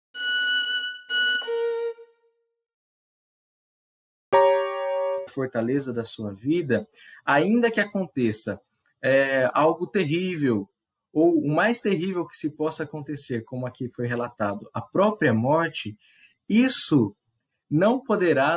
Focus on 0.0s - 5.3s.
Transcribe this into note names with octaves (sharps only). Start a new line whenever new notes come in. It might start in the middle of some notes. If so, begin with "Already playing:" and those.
F#6
F#6
A#4
G4 C#5 A#5